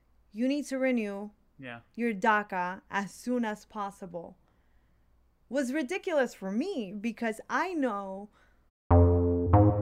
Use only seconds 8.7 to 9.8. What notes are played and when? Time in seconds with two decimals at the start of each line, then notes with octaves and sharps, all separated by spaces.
8.91 F2
9.53 G#2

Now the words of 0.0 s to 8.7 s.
you need to renew Yeah. your DACA as soon as possible," was ridiculous for me because I know